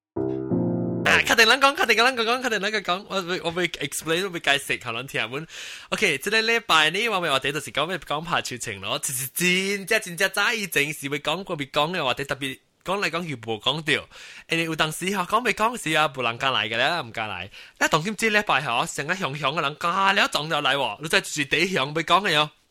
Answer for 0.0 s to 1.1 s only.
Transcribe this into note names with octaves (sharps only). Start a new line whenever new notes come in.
C2
A#2 F3 C4 D#4